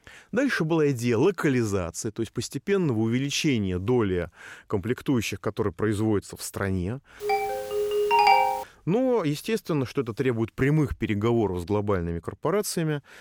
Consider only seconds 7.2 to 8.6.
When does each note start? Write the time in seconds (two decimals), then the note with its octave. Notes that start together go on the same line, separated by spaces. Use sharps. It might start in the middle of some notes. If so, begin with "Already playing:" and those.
Already playing: G#4
7.29 G5
7.49 C5
7.71 G#4
7.91 G#4
8.11 G5 A#5
8.19 G#5
8.27 C5 G5 A#5